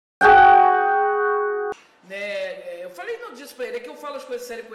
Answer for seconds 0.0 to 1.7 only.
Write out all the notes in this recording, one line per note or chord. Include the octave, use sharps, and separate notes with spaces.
F#4 G#4 F#5 G5